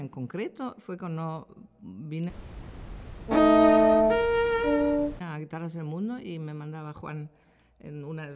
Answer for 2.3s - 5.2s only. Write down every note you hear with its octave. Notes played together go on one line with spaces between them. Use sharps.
A3 D#4 D#5
A#4
D4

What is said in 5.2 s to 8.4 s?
a Guitarras del Mundo y me mandaba Juan en una de